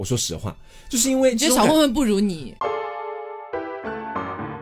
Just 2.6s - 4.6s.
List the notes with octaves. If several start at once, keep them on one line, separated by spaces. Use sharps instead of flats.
G#4 A4 D5 F5 A5 C6
E4 G4 B4
C#2 A3 A5 F#6
A1 F#2 C6 D6
D#2 A2 D3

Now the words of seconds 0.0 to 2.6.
我说实话，就是因为你觉得小混混不如你？